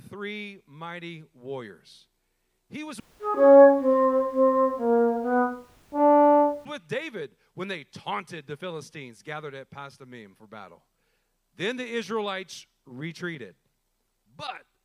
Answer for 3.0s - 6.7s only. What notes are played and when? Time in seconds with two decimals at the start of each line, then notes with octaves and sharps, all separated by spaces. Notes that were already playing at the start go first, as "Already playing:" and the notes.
3.20 G#4
3.35 C#4
3.79 C4
4.30 C4
4.77 A#3
5.22 B3
5.94 D4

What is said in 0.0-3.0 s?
three mighty warriors. He was